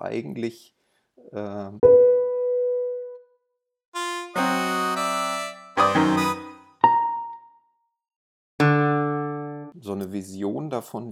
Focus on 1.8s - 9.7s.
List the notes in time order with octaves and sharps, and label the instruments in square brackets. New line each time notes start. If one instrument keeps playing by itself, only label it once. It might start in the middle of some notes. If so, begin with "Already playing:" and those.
[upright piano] B4
[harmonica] F4
[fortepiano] F#3 C4 [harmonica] F#4 D#5
[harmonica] D5 E5
[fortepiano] G2 D5 D#6 [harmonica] C4
[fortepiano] F#2 D#3
[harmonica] B4 D#6
[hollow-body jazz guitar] A#5
[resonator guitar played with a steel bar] D3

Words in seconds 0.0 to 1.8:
eigentlich äh,